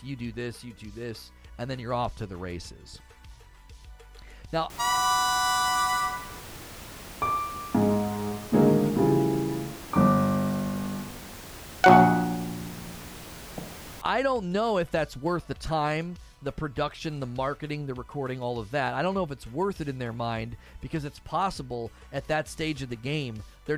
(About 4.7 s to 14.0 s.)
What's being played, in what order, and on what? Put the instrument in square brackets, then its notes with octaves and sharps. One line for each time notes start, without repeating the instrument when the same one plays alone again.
[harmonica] F#5 B5 D6
[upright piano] D6
G#2 G#3
A2 D3 D#3 F#3 G#3 A#3
C#3 E3 F3 G3 A3
[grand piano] G1 D6
[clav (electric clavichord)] A#1 F#3 F#5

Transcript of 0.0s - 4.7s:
you do this, you do this, and then you're off to the races. Now,